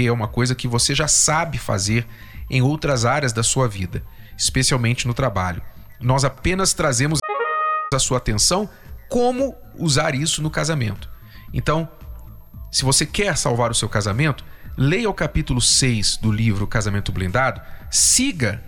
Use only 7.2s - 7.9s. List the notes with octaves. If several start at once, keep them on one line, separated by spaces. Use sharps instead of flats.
D#5
G#4
C#5
A#4
D#5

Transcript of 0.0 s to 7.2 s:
é uma coisa que você já sabe fazer em outras áreas da sua vida especialmente no trabalho. Nós apenas trazemos